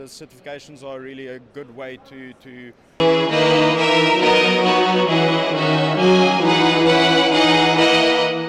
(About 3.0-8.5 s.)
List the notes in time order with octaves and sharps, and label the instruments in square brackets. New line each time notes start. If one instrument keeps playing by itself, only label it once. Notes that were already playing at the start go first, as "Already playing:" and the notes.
Already playing: [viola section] E3 [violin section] C#4 E4 G#4 B4
[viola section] D#3 [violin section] A#3 E4 B4 D#5
[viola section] E3 [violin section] D#4 A#4 E5
[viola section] F#3 [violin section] B3 D#4 A#4 D#5
[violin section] B3 D#4 F#4
[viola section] E3 [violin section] C#4 E4 G#4 D#5 F#5
[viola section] D#3 [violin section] C#4 F#4 C#5 E5
[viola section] F#3 [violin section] A#3 C#4 G#4 D#5 G#5
[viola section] E3 [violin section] D#4 G#4 B4 F#5
[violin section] C#4 E4 B4 F#5
[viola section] E3 [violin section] D#4 G#4 D#5 F#5
[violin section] A#3 E4 B4 D#5 F#5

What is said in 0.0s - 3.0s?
certifications are really a good way to, to